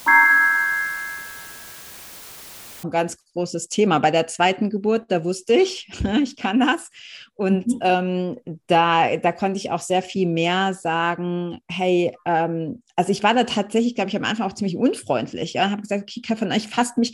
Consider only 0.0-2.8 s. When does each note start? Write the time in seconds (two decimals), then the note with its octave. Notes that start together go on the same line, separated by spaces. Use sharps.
0.06 A#5 C#6 E6 G6 G#6 C7